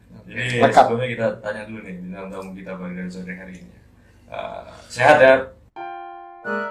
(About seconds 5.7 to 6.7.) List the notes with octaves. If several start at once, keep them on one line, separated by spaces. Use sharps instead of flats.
F4 G5
A#2 G#3 A#4 D5 E5 D#6 F#6